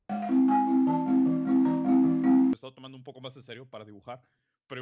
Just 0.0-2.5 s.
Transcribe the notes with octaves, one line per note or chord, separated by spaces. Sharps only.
G#3 F#5
F5
C4 E4
G#3 G#5
C4 E4
E3 A5
G#3 C4 E4
E3
G#3 C4 E4
E3 A#5
G#3 C4 E4
E3
G#3 C4 E4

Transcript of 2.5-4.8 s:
estado tomando un poco más en serio para dibujar, pero